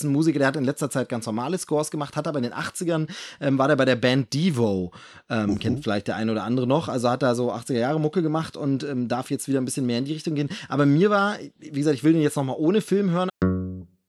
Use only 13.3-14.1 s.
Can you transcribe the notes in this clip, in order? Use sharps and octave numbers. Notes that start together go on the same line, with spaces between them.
F#2